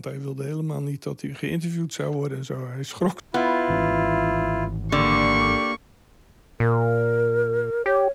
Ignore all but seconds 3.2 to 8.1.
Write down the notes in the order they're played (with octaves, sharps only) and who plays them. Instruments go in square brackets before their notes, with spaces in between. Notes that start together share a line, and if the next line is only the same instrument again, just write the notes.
[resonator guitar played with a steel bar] B3 [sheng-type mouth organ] E4 F4
[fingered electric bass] G#1 E3 C#4
[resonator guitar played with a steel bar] D3 [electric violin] A#3 C#6 [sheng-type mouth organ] G4 D5
[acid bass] A#2 [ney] A#4
[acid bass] G4 [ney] C#5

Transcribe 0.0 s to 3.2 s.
hij wilde helemaal niet dat hij geïnterviewd zou worden en zo. Hij schrok